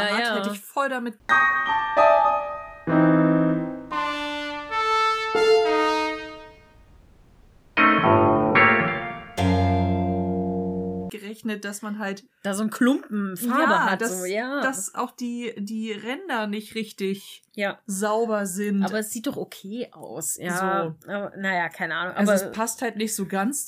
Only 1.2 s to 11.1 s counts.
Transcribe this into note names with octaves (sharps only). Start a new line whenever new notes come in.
C#6 D#6 G6 A#6
A5 D6 G7
D5 E5 G#5 A5 D#6
D#6
E3 C4 D#4
D4 C6
A4
A4 F5 A5
D#4
A3 C4 C#4 D#4 A#4 D#5
G1 A2
A3 A#3 F4 G4 C#5
F5
F#2 F3 A#4 F5 A5